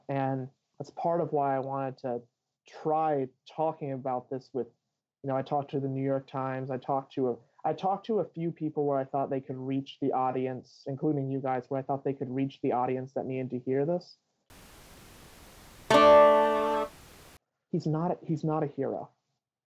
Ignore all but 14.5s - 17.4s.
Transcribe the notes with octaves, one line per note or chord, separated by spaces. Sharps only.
A3 D4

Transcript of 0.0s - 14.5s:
And That's part of why I wanted to try talking about this with, you know, I talked to the New York Times. I talked to a, I talked to a few people where I thought they could reach the audience, including you guys, where I thought they could reach the audience that needed to hear this.